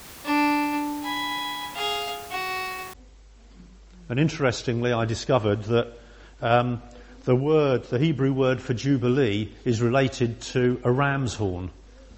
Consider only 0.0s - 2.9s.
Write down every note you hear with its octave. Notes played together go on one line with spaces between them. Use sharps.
D4
G#5 B5
G#4 F5
F#4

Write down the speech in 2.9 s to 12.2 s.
And interestingly, I discovered that um, the word, the Hebrew word for Jubilee, is related to a ram's horn,